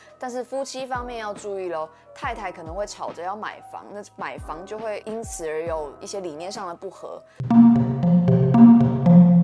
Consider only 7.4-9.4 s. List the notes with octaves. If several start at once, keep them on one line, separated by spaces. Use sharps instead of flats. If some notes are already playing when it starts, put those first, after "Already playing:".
Already playing: C3
A#3
C3
F3
C3
A#3
C3
F3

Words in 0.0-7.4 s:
但是夫妻方面要注意喽，太太可能会吵着要买房，那买房就会因此而有一些理念上的不合。